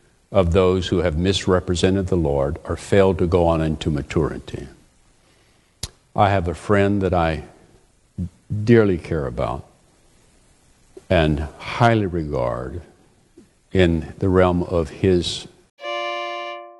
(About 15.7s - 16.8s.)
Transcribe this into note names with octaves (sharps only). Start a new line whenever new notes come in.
F4 D5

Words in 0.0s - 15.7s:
of those who have misrepresented the Lord or failed to go on into maturity. I have a friend that I dearly care about and highly regard in the realm of his